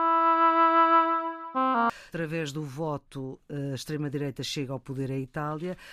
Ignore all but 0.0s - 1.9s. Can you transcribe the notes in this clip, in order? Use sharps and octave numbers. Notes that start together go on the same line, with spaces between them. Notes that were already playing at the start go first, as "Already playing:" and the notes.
Already playing: E4
C4
A#3